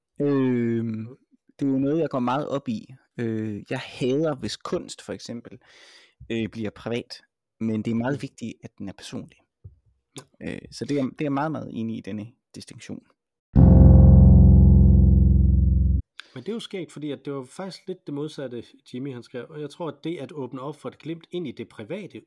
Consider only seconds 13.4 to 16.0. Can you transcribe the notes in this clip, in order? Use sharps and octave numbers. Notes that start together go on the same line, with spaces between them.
C2 F2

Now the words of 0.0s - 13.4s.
Øh, det er jo noget, jeg går meget op i. Øh, jeg hader, hvis kunst for eksempel øh, bliver privat, men det er meget vigtigt, at den er personlig. Øh, så det er, det er meget, meget enig i denne distinktion.